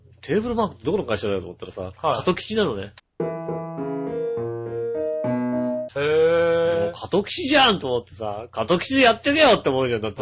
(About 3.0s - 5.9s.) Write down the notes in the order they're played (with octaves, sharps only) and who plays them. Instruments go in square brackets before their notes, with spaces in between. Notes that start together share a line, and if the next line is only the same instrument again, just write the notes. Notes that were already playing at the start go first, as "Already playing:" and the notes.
[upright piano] E3
E3
C#3
A#3
A#2
A#3
D#4
B2
D#4